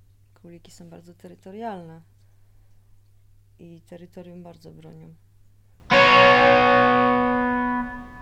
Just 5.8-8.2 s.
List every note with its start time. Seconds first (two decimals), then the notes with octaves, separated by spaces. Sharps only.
5.91 B3 C#5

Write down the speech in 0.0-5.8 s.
króliki są bardzo terytorialne i terytorium bardzo bronią.